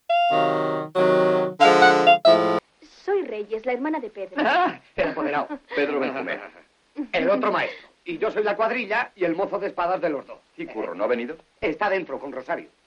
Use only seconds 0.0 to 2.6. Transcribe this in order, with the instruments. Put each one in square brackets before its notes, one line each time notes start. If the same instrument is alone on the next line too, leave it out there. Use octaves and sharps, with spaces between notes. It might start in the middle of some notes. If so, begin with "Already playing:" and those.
[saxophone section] F5
C3 D#3 F#3
C3 D#3 F#3
D3 F3 G#3 F5
F#5
F5
A2 F3 G#3 E5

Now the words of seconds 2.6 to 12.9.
Soy Reyes, la hermana de Pedro. ¡Ah! El apoderado. Pedro Benjumea. El otro maestro. Y yo soy la cuadrilla y el mozo de espadas de los dos. ¿Y Curro no ha venido? Está dentro con Rosario.